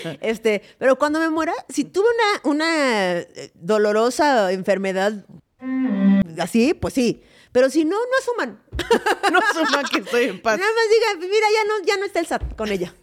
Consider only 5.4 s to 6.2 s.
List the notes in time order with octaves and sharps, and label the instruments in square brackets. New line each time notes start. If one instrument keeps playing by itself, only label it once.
[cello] C4
G3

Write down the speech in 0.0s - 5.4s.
Este, pero cuando me muera, si tuve una, una eh, dolorosa enfermedad